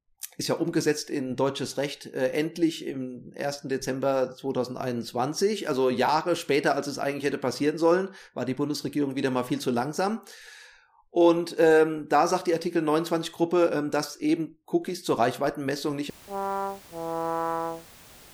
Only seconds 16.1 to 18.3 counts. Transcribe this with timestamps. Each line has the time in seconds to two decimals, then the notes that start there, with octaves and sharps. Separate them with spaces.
16.31 G3
16.92 E3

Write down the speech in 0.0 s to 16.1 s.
ist ja umgesetzt in deutsches Recht äh, endlich im 1. Dezember 2021, also Jahre später, als es eigentlich hätte passieren sollen, war die Bundesregierung wieder mal viel zu langsam. Und ähm, da sagt die Artikel 29 Gruppe, ähm, dass eben Cookies zur Reichweitenmessung nicht